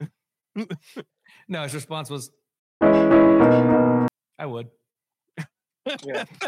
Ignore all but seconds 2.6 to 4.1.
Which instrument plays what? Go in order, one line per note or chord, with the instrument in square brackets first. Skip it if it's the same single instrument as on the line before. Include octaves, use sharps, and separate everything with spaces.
[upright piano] E3 G#3 C#4 E4
E3 G#3 C#4 E4
B2 A#3 D#4
B2 A#3 D#4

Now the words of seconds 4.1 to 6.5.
"I would." yeah.